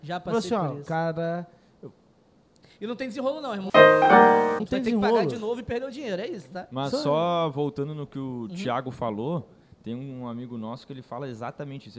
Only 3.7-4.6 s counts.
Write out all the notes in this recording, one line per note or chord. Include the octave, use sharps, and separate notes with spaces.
D#3 C5 D#5
G5
G3 A#3 D5 F#5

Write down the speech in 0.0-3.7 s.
Já Falou passei assim, por ó, isso. cara... E não tem desenrolo não, irmão.